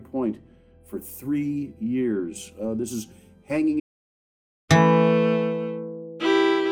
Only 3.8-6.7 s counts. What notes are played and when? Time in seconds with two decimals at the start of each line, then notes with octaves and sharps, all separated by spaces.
4.71 E3 A3
6.20 E4 G4